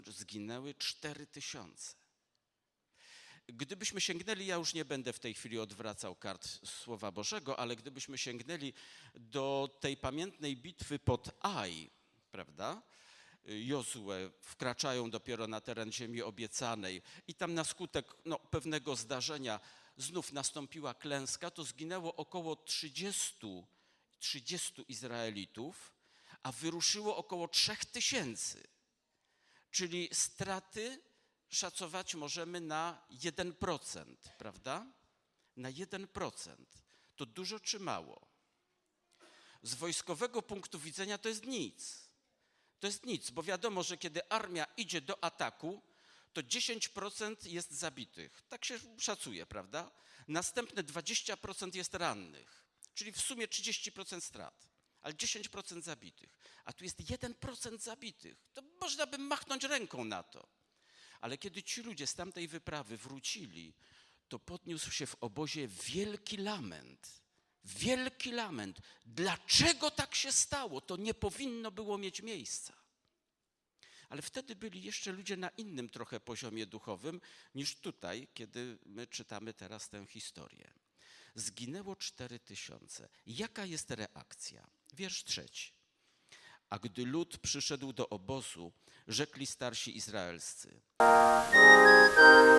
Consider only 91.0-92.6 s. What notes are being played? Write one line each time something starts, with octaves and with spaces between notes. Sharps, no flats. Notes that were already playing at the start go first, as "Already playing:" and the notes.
Already playing: A#3 F4 A#4 D#5 G5
G3 C4 D#4 G#4 A#6
G#6
C4 D#4 G4 A#4 G6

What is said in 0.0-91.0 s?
zginęły cztery tysiące. Gdybyśmy sięgnęli, ja już nie będę w tej chwili odwracał kart Słowa Bożego, ale gdybyśmy sięgnęli do tej pamiętnej bitwy pod Aj, prawda? Jozue wkraczają dopiero na teren ziemi obiecanej i tam na skutek no, pewnego zdarzenia znów nastąpiła klęska, to zginęło około 30, 30 Izraelitów, a wyruszyło około 3000 czyli straty szacować możemy na 1%, prawda? Na 1%. To dużo czy mało? Z wojskowego punktu widzenia to jest nic. To jest nic, bo wiadomo, że kiedy armia idzie do ataku, to 10% jest zabitych. Tak się szacuje, prawda? Następne 20% jest rannych, czyli w sumie 30% strat ale 10% zabitych. A tu jest 1% zabitych. To można by machnąć ręką na to. Ale kiedy ci ludzie z tamtej wyprawy wrócili, to podniósł się w obozie wielki lament. Wielki lament. Dlaczego tak się stało? To nie powinno było mieć miejsca. Ale wtedy byli jeszcze ludzie na innym trochę poziomie duchowym niż tutaj, kiedy my czytamy teraz tę historię. Zginęło cztery tysiące. Jaka jest reakcja? Wiersz trzeci. A gdy lud przyszedł do obozu, rzekli starsi izraelscy: